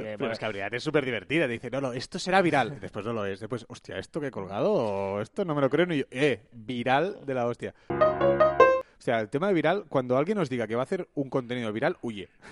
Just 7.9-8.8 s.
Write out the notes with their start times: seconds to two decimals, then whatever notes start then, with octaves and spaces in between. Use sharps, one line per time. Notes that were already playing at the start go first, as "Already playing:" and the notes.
Already playing: C#2 F#2
8.01 D#5
8.20 C#2 C#5
8.40 D#5
8.60 C5